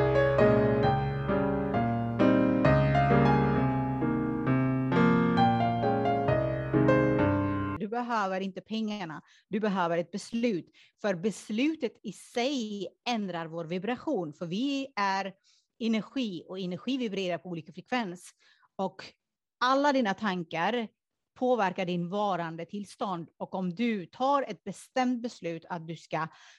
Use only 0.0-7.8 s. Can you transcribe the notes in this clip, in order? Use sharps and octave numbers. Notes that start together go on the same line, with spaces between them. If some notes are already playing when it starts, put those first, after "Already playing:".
Already playing: C2 G#4
C#5
A#2 G#3 C#4 D#5
C#2 G5
C#3 G3
A#2 F5
G3 C4 D#4
C#2 D#5
F5
C#3 G3 A#3
G#5
C3
D#3 A#3
C3
F3 A#3
A#2 G5
F5
G#3 C#4 G5
F5
C2 D#5
C3 D#3 G#3
C5
G2